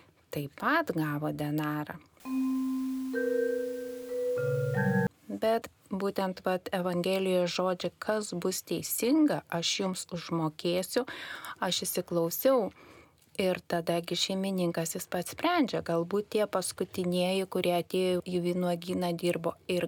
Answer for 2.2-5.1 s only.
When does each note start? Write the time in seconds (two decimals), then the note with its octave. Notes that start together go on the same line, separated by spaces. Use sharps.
2.25 C4
3.14 A#4 B4 G6
4.09 B4
4.37 A#2 C#3
4.74 F#3 G3 A#4 A5 G6 G#6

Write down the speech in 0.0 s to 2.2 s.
taip pat gavo denarą.